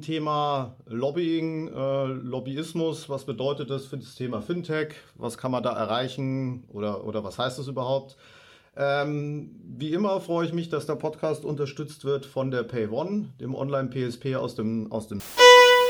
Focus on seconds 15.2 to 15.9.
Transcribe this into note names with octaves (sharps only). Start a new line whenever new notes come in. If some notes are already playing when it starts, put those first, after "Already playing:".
B4